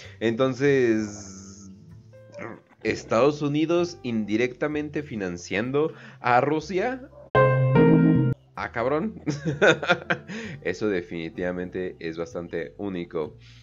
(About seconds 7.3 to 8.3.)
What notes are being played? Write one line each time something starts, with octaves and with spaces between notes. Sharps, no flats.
C3 C5
E3 A3 C4 D#4 A#4
C3